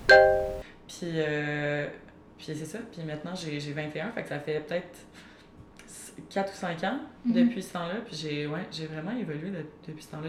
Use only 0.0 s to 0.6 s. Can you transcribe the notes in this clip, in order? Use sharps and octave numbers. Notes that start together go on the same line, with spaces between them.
G4 C5 D#5 G5 G6